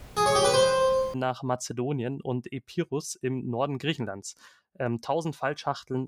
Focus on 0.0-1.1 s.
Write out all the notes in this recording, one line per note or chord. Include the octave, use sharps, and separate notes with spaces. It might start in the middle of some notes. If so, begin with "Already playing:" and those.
G#4
C#5
G4
B4
C5